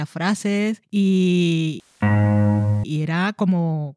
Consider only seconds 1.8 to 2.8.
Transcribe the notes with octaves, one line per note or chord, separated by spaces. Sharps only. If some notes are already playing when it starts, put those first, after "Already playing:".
G#2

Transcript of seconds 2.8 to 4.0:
y era como,